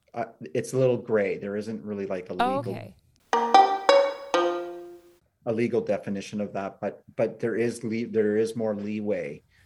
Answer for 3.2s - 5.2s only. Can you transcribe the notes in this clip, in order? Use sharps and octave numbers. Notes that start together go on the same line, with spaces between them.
A#3
G4
C#5
F3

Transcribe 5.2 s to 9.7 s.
a legal definition of that but but there is le- there is more leeway